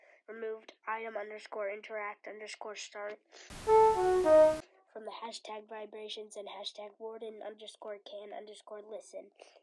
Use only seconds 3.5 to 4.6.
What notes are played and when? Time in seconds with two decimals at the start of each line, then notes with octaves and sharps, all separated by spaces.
3.68 A4
3.96 F#4
4.25 D#4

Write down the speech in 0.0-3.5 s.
removed item underscore interact underscore start